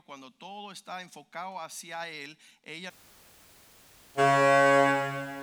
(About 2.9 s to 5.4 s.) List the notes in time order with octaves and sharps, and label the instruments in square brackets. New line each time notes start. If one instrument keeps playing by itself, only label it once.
[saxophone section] C#3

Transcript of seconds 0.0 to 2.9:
cuando todo está enfocado hacia él, ella